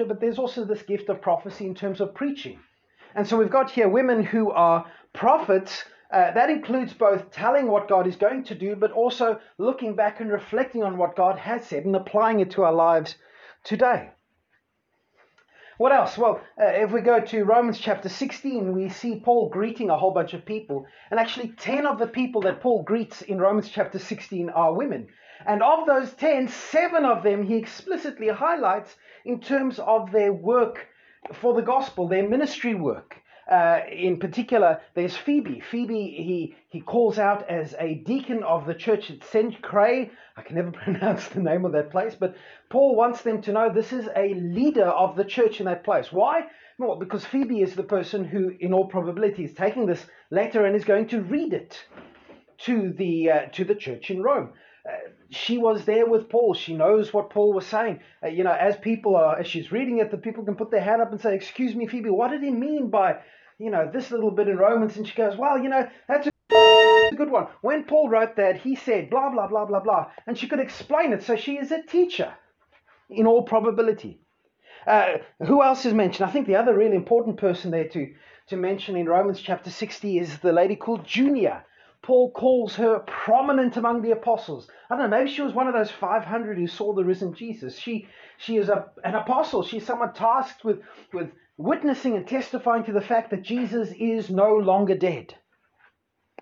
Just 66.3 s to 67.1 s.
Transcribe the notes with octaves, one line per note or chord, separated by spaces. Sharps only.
A4 E5 A#5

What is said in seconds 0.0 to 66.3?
But there's also this gift of prophecy in terms of preaching. And so we've got here women who are prophets uh, that includes both telling what God is going to do, but also looking back and reflecting on what God has said and applying it to our lives today. What else? Well, uh, if we go to Romans chapter 16, we see Paul greeting a whole bunch of people. And actually, 10 of the people that Paul greets in Romans chapter 16 are women. And of those 10, seven of them he explicitly highlights in terms of their work for the gospel, their ministry work. Uh, in particular, there's Phoebe. Phoebe, he, he calls out as a deacon of the church at Cenchreae. I can never pronounce the name of that place, but Paul wants them to know this is a leader of the church in that place. Why? Well, because Phoebe is the person who, in all probability, is taking this letter and is going to read it to the, uh, to the church in Rome. She was there with Paul. She knows what Paul was saying. Uh, you know, as people are, as she's reading it, the people can put their hand up and say, "Excuse me, Phoebe, what did he mean by, you know, this little bit in Romans?" And she goes, "Well, you know, that's a